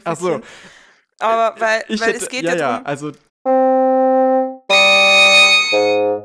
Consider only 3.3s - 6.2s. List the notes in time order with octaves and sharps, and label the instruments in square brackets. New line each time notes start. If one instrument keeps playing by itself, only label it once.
[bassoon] C4
[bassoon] G3 [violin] D#6 C#7
[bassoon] G#2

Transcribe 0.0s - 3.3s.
Ach so. Aber weil, ich weil hätte, es geht ja, ja, ja, darum, also